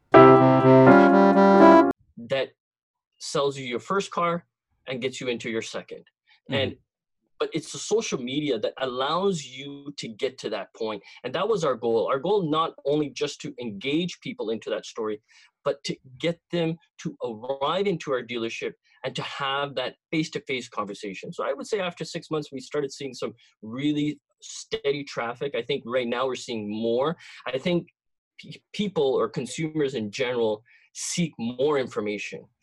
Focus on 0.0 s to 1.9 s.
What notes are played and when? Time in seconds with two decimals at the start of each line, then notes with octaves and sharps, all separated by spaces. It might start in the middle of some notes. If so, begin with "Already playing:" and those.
0.14 C3 E4 G4
0.39 C3
0.63 C3
0.87 G3 C#4 F4
1.11 G3
1.35 G3
1.54 G4
1.59 C#4 E4 F4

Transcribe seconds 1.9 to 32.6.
that sells you your first car and gets you into your 2nd and but it's the social media that allows you to get to that point. And that was our goal. Our goal not only just to engage people into that story but to get them to arrive into our dealership and to have that face-to-face conversation. So i would say after six months we started seeing some really steady traffic. I think right now we're seeing more. I think people or consumers in general seek more information